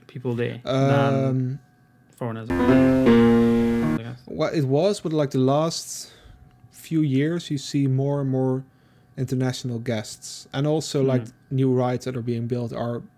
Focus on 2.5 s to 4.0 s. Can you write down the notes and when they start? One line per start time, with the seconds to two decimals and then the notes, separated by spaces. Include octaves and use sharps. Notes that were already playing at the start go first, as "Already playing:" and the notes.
Already playing: F2 F3
2.59 B3
2.68 C3 C4
3.06 A#2 A#3
3.83 D#3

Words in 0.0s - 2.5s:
people there Um, foreigners?